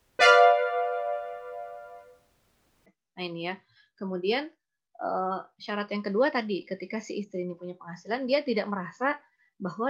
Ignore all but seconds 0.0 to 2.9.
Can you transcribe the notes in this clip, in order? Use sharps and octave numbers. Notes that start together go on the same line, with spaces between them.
B4 D5 F5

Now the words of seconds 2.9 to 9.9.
ya. Nah ini ya. Kemudian uh, syarat yang kedua tadi, ketika si istri ini punya penghasilan, dia tidak merasa bahwa